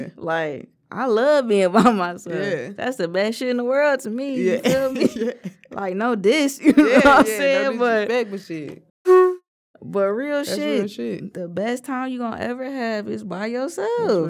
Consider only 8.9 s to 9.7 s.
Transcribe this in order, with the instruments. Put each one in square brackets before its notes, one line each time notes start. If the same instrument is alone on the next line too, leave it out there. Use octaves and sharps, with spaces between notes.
[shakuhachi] F#4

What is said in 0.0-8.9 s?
Yeah. Like, I love being by myself. Yeah. That's the best shit in the world to me. yeah. You feel me? yeah. Like, no diss. You know yeah, what I'm saying? no but, but shit.